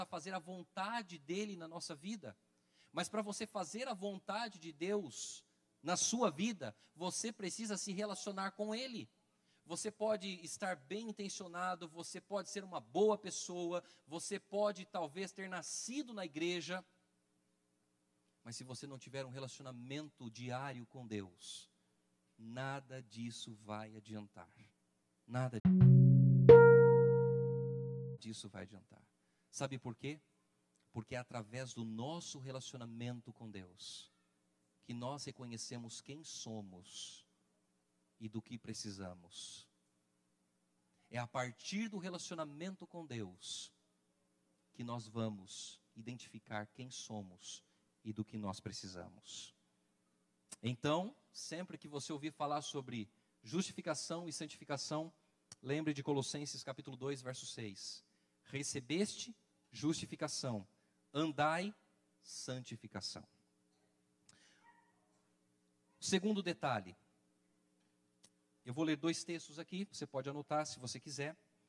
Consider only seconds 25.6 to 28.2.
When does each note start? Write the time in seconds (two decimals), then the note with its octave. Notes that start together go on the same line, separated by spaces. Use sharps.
25.65 F#3
25.81 C3
26.49 A#4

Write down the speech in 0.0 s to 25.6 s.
fazer a vontade dEle na nossa vida. Mas para você fazer a vontade de Deus na sua vida, você precisa se relacionar com Ele. Você pode estar bem intencionado, você pode ser uma boa pessoa, você pode talvez ter nascido na igreja, mas se você não tiver um relacionamento diário com Deus, nada disso vai adiantar. Nada